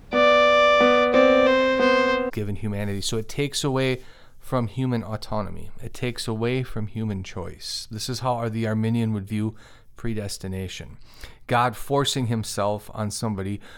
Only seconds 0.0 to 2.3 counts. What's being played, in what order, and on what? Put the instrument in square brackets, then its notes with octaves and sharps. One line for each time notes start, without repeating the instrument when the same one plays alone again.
[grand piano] B3 [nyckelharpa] D5
[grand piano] B3
[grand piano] C4 [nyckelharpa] D5
[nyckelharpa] C5
[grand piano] B3 [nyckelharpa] C5